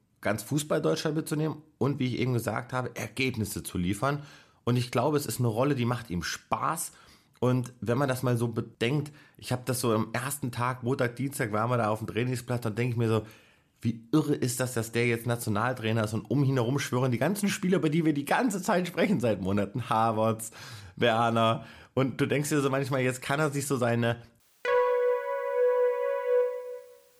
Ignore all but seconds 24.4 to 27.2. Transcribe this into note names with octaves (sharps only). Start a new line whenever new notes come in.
B4 C#5